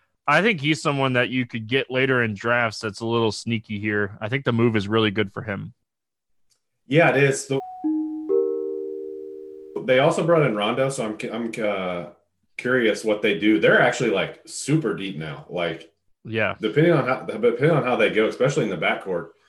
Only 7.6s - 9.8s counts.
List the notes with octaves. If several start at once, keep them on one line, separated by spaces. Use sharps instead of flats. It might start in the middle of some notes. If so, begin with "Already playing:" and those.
Already playing: F#5
D#4
G4 A#4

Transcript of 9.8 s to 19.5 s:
They also brought in Rondo, so I'm I'm uh, curious what they do. They're actually like super deep now. Like, yeah, depending on how depending on how they go, especially in the backcourt,